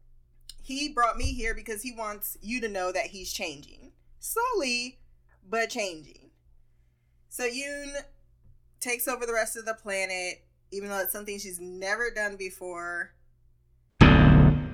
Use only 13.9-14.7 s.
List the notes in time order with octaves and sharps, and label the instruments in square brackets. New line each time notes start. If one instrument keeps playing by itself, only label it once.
[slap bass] D1 B1 F2 D3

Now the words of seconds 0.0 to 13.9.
he brought me here because he wants you to know that he's changing. Slowly but changing. So Yoon takes over the rest of the planet even though it's something she's never done before.